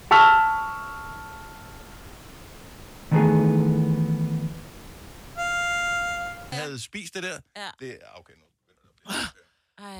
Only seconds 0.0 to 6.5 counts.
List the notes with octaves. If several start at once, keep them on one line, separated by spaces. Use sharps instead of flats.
A5 C#6 E6 F6 B6 F7
D#3 E3 A3 B3 D#4 G#4
F5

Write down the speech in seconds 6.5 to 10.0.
havde spist det der. Ja. Det er okay nu. Ej.